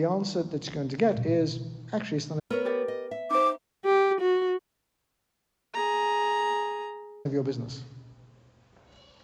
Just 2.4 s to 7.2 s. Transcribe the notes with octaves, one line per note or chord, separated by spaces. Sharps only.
B3 A#4 B4 C#5
G4 A#4 D5
D#5
E5
D#4 C5 D6
G4
F#4
G#4 A#5